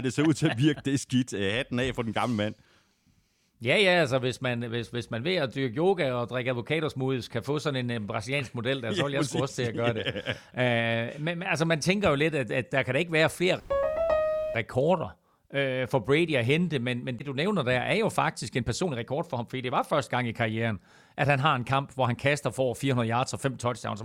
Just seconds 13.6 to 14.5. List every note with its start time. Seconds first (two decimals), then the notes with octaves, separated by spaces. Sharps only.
13.70 C#5
13.83 D#5
13.96 E5
14.10 D#5